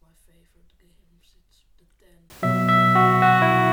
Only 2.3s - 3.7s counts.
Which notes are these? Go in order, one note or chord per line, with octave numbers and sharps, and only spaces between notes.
B2 F#3 E5
E5
F#4
F#4
E4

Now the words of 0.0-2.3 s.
my favorite games. It's the ten